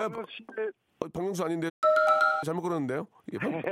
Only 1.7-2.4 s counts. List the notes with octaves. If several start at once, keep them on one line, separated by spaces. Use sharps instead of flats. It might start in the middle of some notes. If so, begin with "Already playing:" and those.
D#5 E6
F6
G5 E6
F6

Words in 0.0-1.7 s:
에, 씨. 어, 박명수 아닌데요?